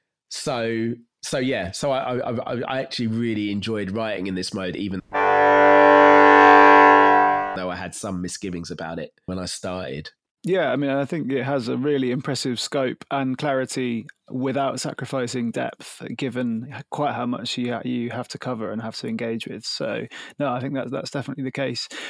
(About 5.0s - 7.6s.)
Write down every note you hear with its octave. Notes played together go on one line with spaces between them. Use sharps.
G2 D3 D5 F#5